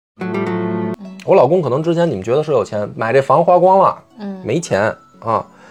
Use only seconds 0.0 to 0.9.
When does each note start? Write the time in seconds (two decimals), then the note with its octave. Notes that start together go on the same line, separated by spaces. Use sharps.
0.21 A2 F3 F#3 A3
0.34 G3
0.47 F#3